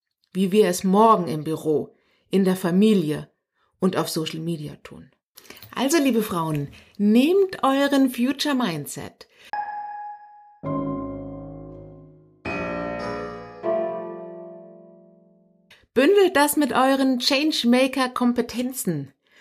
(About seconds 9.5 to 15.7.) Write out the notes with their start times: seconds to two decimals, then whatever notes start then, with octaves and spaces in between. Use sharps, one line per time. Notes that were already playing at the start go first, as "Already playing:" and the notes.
9.53 G#5
10.63 G#1 C#4 C6
12.45 A#1 G3 D4 D#7
12.99 G#4 B4 D5
13.63 F3 G3 A3 D5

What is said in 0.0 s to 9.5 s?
wie wir es morgen im Büro, in der Familie und auf Social Media tun. Also, liebe Frauen, nehmt euren Future Mindset,